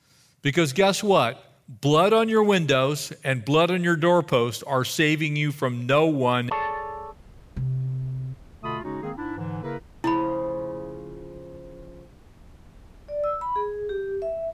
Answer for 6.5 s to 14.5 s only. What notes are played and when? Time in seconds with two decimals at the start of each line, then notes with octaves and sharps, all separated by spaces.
6.51 G#4 A4 C#5 D5 A5
7.56 C3
8.63 B2 D3 A3 F4 B5 D#6
8.82 C#3 G#3 C#4 D#4 F#4
9.02 D#3 G#3 A#3 C4 G#4
9.17 G#2 D4 E4
9.37 G#2 D3 E3
9.62 C#3 A#3 E4 A#4 B4
10.04 C#3 F3 A3 E4 B5
13.08 D5
13.24 E6
13.41 B5
13.56 G#4
13.89 G4
14.22 E5